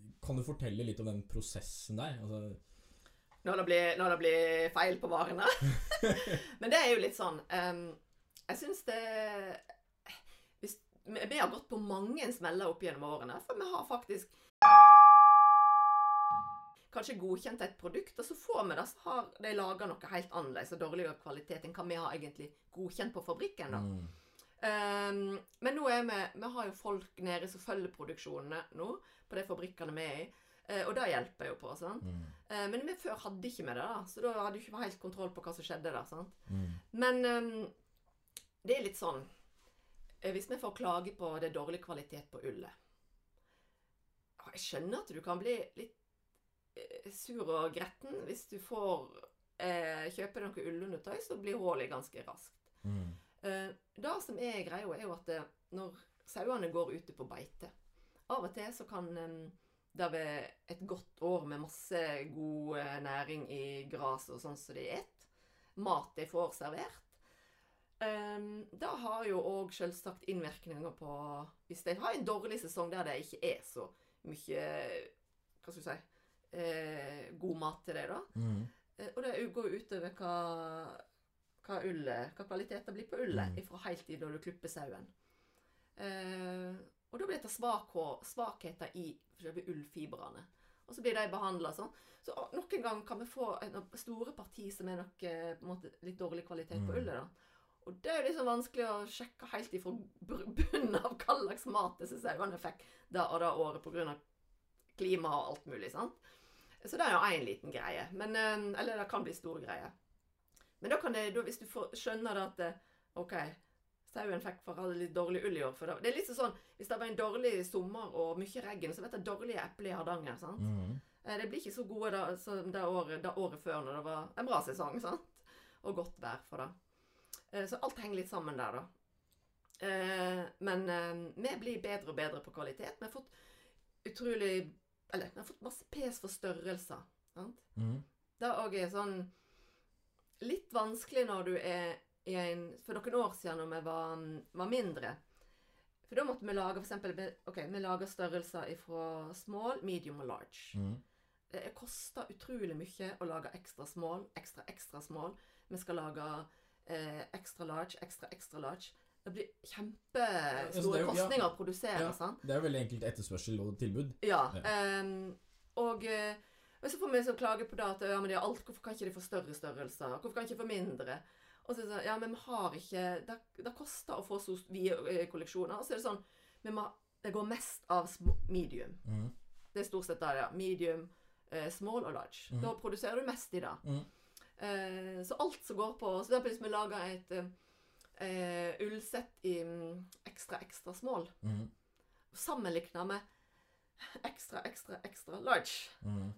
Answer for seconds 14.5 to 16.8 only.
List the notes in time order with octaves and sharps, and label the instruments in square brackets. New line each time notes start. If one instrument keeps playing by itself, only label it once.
[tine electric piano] G#5 D6